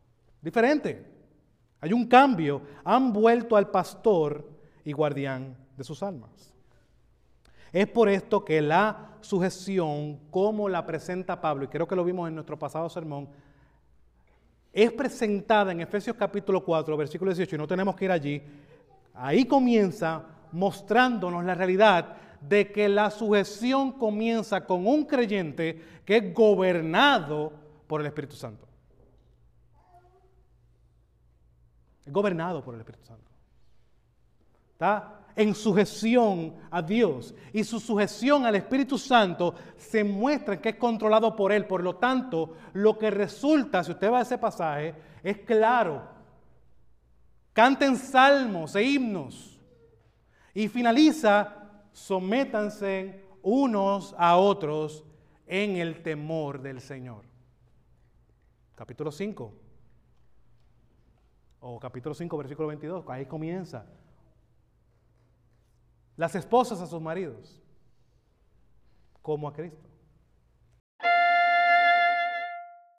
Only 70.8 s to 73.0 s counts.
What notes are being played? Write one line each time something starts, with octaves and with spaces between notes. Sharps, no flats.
F5 A6